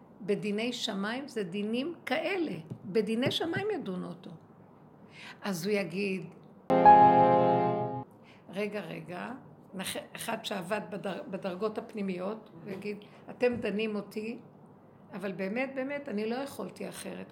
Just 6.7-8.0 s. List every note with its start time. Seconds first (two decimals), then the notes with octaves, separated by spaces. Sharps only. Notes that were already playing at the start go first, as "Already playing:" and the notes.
Already playing: C3 F3 G#3 C4
6.85 G#5